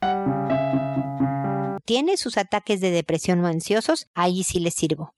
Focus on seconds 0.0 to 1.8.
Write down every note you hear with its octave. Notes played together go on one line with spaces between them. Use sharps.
G3 F#5
C#3
C#3 E5
C#3
C#3
C#3
G3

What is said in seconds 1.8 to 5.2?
tiene sus ataques de depresión o ansiosos, ahí sí le sirvo.